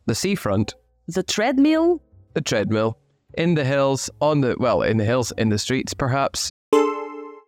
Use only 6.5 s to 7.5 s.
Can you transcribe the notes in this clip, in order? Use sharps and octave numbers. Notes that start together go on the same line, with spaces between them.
D4 G#4 A4 C6 E6